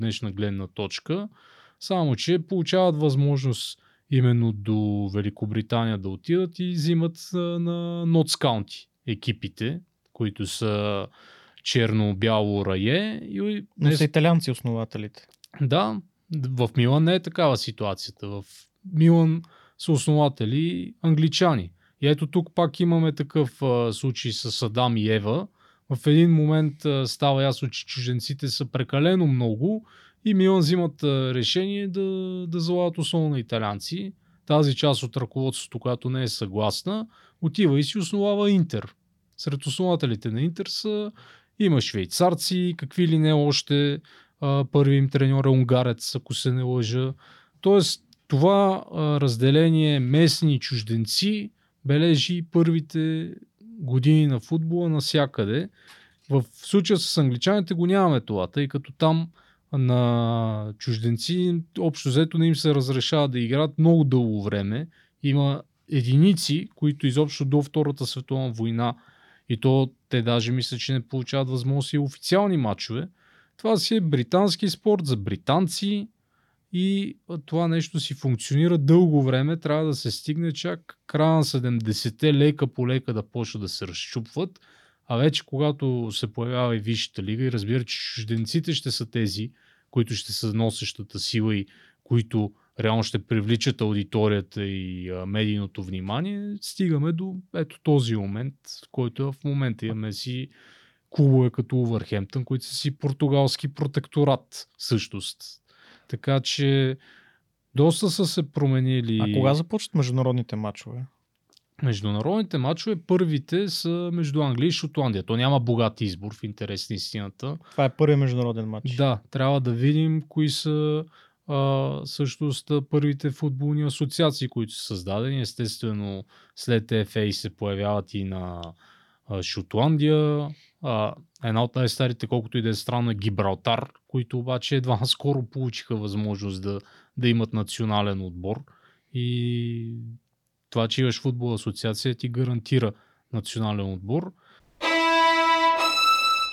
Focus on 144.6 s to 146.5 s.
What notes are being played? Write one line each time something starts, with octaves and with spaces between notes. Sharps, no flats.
E4
E6